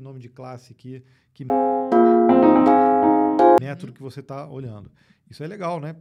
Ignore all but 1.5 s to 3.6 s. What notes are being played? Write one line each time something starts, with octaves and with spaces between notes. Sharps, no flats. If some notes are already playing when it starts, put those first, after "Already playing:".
Already playing: C4 G#4 F5 G#5
A#3 F4 G#4 F5
C4
D#4
C4
G#4 F5 G#5
D#4
F4 G#4 C5 F5 G#5